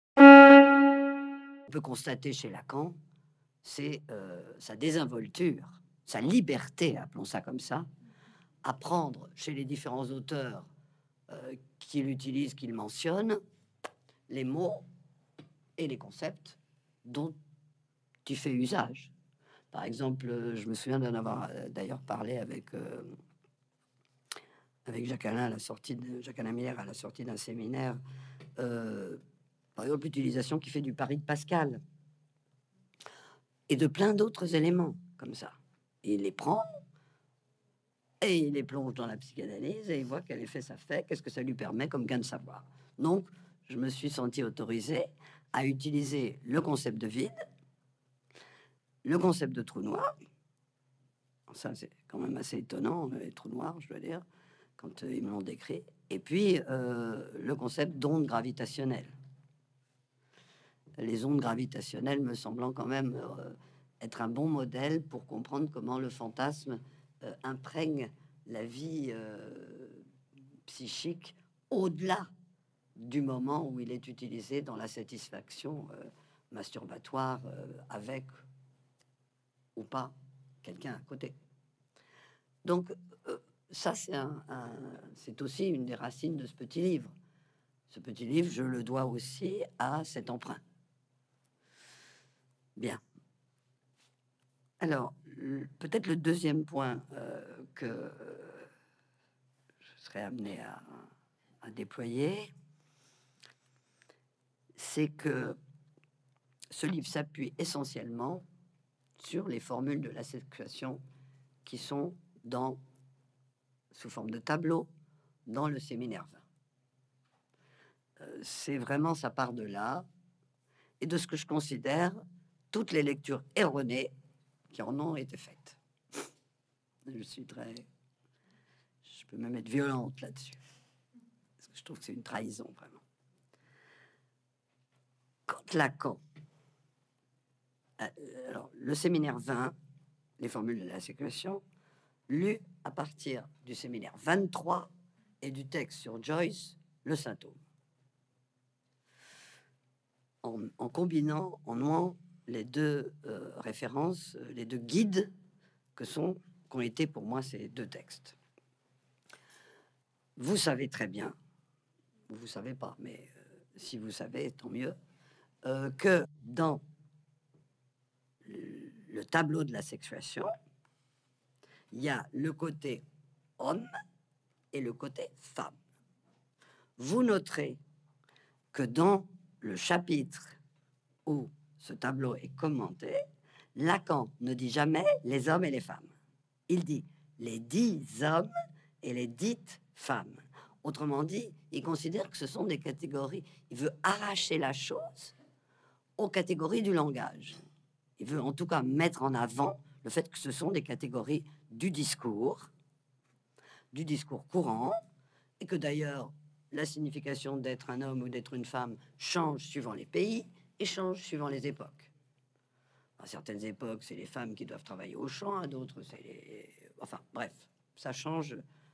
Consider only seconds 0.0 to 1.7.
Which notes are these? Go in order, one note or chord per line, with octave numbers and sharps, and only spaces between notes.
C#4